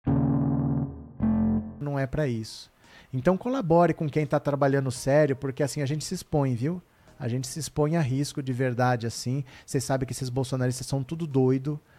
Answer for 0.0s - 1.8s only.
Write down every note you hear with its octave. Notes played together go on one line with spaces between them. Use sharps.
D#2 A#2 C#3
F1 A3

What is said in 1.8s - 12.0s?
não é para isso. Então colabore com quem está trabalhando sério, porque assim a gente se expõe, viu? A gente se expõe a risco de verdade assim. Você sabe que esses bolsonaristas são tudo doido,